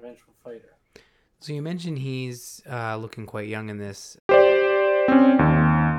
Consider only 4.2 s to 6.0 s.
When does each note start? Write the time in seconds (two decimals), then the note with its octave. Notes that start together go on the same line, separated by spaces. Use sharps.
4.29 G4 C5 D5
5.08 C4 C#4
5.39 D#2